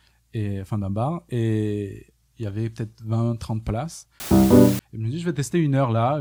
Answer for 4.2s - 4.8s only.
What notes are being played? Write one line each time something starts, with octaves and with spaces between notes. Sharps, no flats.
C2
B2 G3 D4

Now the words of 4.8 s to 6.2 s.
Et je me dis, je vais tester une heure là.